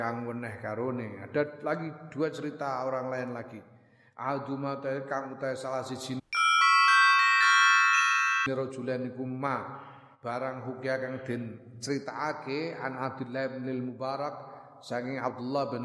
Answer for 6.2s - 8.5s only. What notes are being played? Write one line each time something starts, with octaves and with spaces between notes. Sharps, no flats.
E6 F6 D7
C#6 B6
C#6 G6 B6
A#6
C#6 F6 A6
D#7 E7